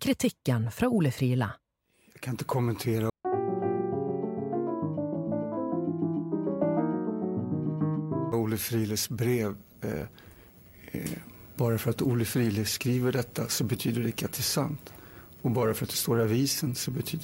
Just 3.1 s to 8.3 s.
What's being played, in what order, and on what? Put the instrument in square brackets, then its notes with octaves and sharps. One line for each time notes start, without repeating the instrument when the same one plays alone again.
[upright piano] F#4
A#2 G4
F#3
A#2 G4
F#3
C#3
F#3
A3
C#3
A#3 F4
C#4 E4
D#3
D#3 D4
E3 C#4
A2
D4
A3
E4
C4
E3 F4
E3
E3
E3
G3 D#4
G3 C#4
E3 D4
A#3 D#4
F#3
A3
F#3
B2
D#3
D#3
D#3
D#3
C3 E4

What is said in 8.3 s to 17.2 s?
Ole Frieles brev. Eh, eh, bare for at Ole Friele skriver dette, så betyr det ikke at det er sant. Og bare for at det står i avisen, så betyr